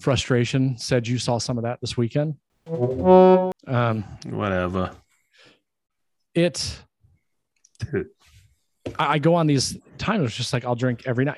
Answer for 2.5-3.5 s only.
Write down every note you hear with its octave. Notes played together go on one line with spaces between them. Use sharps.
E3
B2
C3
F2
F#3